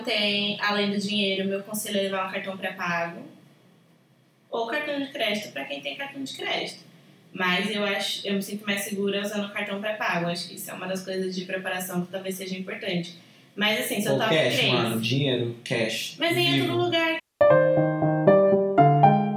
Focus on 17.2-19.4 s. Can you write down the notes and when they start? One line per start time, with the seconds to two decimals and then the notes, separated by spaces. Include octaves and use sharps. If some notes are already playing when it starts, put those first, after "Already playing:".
17.41 D5
17.50 D#3 C5
17.77 D#3
18.02 D#3
18.27 G3 D5
18.52 G3
18.78 D3 F5
19.03 G#3 G5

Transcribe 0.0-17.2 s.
tem, além do dinheiro, meu conselho é levar um cartão pré-pago. Ou cartão de crédito para quem tem cartão de crédito. Mas eu acho, eu me sinto mais segura usando cartão pré-pago. Acho que isso é uma das coisas de preparação que talvez seja importante. Mas assim, se eu Ou tava cash, mano. Dinheiro, cash. Mas em vivo. outro lugar